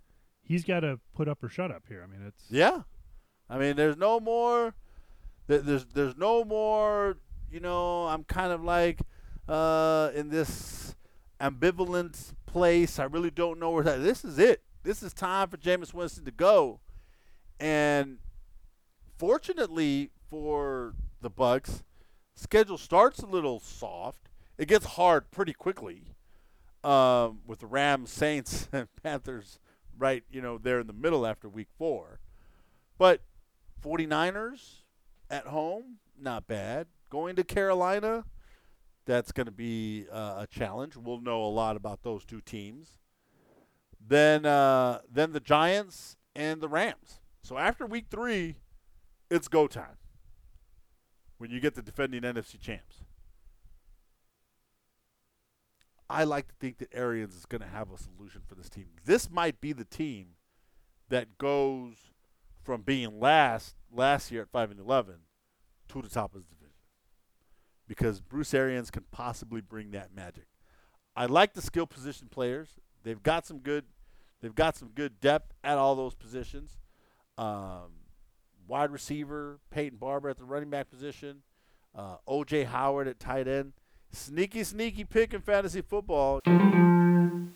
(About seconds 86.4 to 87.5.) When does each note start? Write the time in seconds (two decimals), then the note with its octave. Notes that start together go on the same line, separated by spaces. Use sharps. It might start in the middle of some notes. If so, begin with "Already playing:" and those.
86.47 F3
86.60 G3
86.73 F3